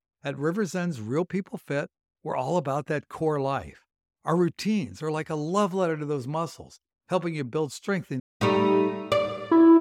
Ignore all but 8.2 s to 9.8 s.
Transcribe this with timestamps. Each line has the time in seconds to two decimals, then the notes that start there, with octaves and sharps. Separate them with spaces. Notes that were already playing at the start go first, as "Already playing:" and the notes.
8.41 G3 A3 D#4
9.12 D5
9.51 E4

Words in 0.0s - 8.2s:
At River Zen's Real People Fit, we're all about that core life. Our routines are like a love letter to those muscles, helping you build strength in